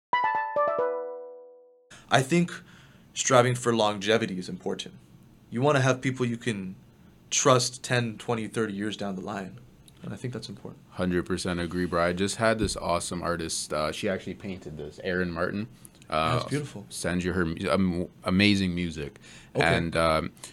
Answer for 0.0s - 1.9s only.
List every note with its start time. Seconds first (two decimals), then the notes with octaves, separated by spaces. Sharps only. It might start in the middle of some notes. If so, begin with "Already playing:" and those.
0.13 B5
0.24 A5
0.35 A5
0.56 D5
0.68 E5
0.79 B4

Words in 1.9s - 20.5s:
I think striving for longevity is important. You want to have people you can trust 10, 20, 30 years down the line. And I think that's important. Hundred percent agree, bro. I just had this awesome artist. Uh, she actually painted this, Erin Martin. Uh, That's beautiful. Sends you her um, amazing music, Okay. and um,